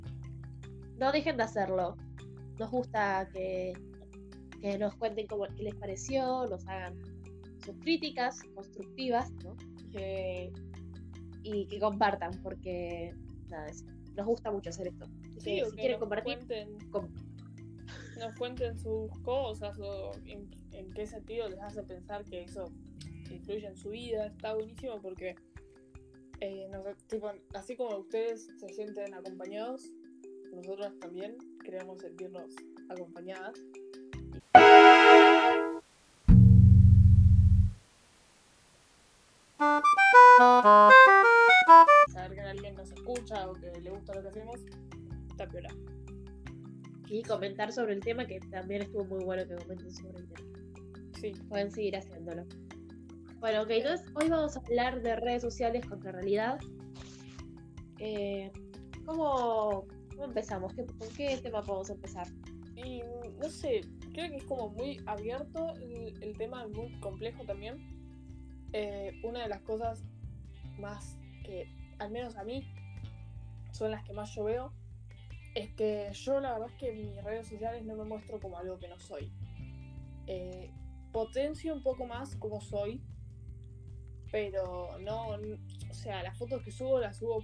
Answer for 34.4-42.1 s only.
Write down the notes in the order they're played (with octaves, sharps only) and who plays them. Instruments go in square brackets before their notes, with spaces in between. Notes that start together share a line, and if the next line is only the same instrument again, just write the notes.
[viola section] E4 G#4 A#4 [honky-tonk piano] F#5
[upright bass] D#1 F#2
[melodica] D4
D6
G5
B4
B3
G#3
C5
G4
A#4
F#5
E4
D5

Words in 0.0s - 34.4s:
No dejen de hacerlo. Nos gusta que, que nos cuenten cómo, qué les pareció, nos hagan sus críticas constructivas, ¿no? Que- y que compartan, porque nada, es- nos gusta mucho hacer esto. Así Sí, que o si que quieren compartir, cuenten- com- nos cuenten sus cosas o en, en qué sentido les hace pensar que eso influye en su vida. Está buenísimo porque, eh, tipo, así como ustedes se sienten acompañados, nosotros también queremos sentirnos acompañadas y